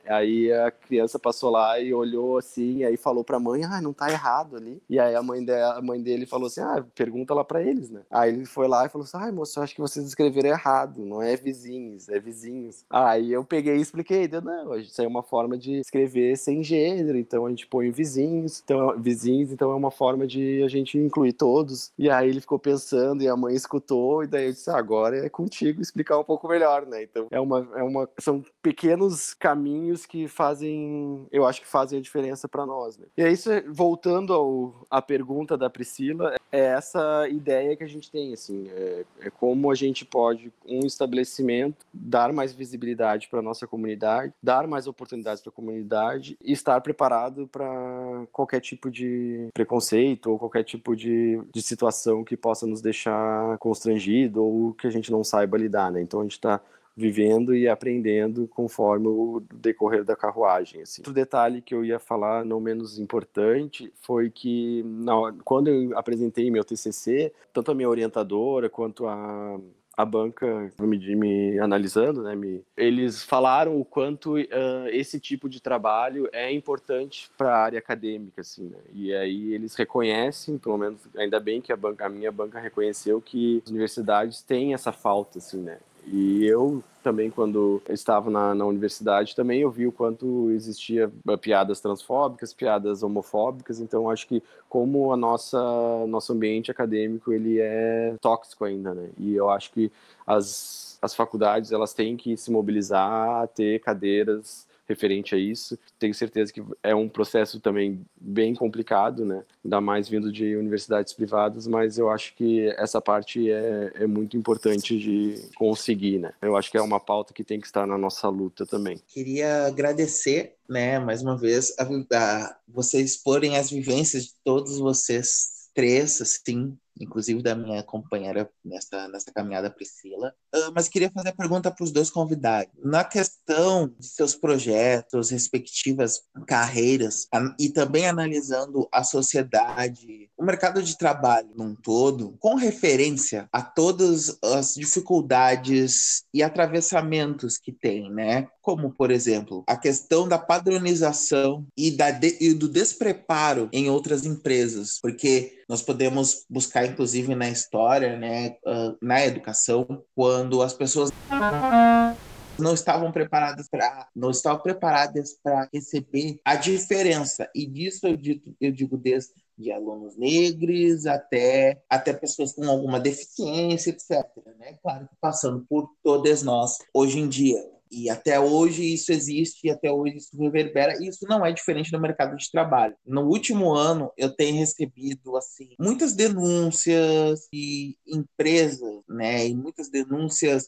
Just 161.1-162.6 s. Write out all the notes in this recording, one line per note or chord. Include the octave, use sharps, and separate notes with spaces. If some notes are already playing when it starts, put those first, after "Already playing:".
C#4
G#3
D3
C4
A#3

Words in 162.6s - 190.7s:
não estavam preparadas para não estavam preparadas para receber a diferença. E disso eu digo, eu digo desde de alunos negros até, até pessoas com alguma deficiência, etc. Né? Claro que passando por todas nós hoje em dia. E até hoje isso existe, e até hoje isso reverbera, e isso não é diferente no mercado de trabalho. No último ano, eu tenho recebido assim muitas denúncias de empresas, né, e muitas denúncias